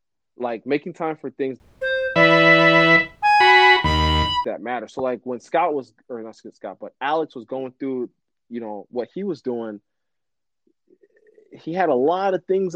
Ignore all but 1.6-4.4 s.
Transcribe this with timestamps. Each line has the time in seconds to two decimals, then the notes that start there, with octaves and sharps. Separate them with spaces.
1.81 C5
2.16 E3 B4 D5 E5
3.23 G#5
3.40 F#4 B5
3.84 D#2 B5